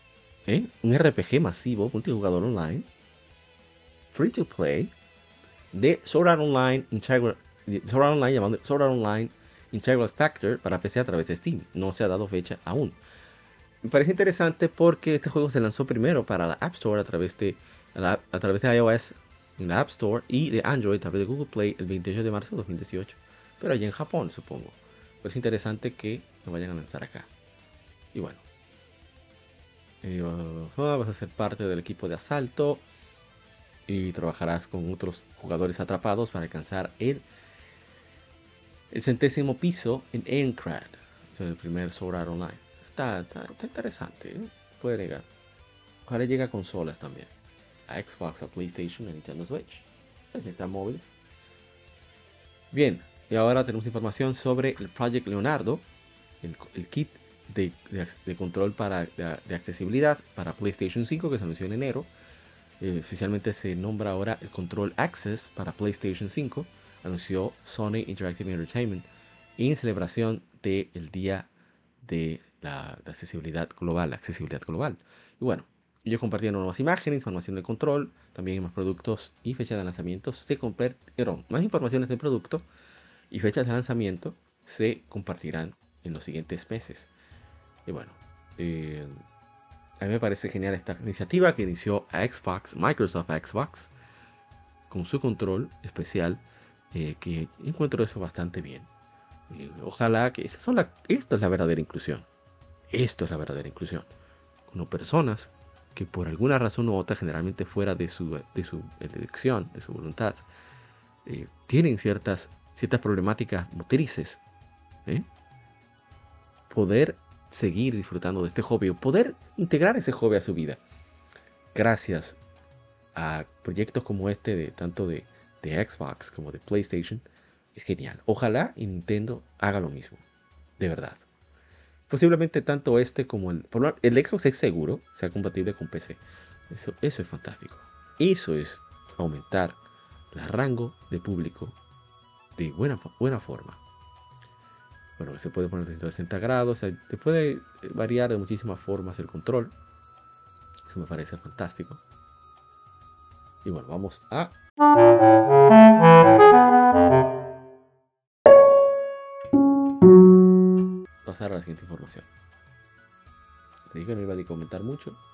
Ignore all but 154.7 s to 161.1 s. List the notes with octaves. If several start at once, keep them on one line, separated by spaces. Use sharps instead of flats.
D4
A#2
A2
C#3
A3
E3
A2
G#4
B3
B3
F2
C3
C#5
C#4
F#3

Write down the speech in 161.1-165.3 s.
pasar a la siguiente información. Te dije que no iba a comentar mucho.